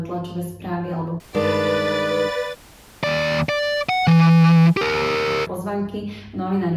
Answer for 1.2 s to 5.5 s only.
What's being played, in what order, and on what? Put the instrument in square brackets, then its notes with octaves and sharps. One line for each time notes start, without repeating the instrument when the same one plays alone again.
[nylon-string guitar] G2 D#3 G#3 [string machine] B4 A6 [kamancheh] D5
[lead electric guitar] D#2 D5
D5
F#5
E3
G4 A#4